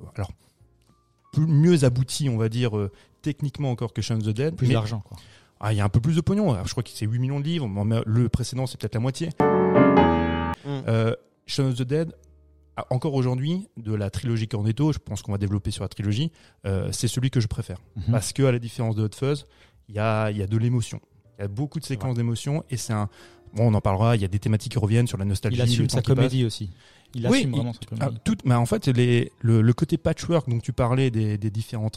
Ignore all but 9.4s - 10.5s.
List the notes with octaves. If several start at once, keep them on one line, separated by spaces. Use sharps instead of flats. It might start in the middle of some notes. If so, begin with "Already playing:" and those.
Already playing: F#2 C#3 G#3 D4 F#4 A4
F#2
C#3 G#3 D4
E2 G#4